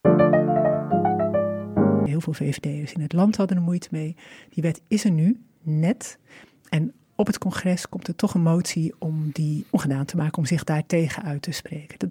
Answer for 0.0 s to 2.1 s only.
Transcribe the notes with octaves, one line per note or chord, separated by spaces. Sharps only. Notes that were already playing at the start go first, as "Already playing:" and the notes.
D3 F3 A3 D5
D5
D#5
F5
E5
D#5
E5
G#2 F3 G#3 F5
F#5
E5
D5
G#2 D#3 G3 A#3 C#4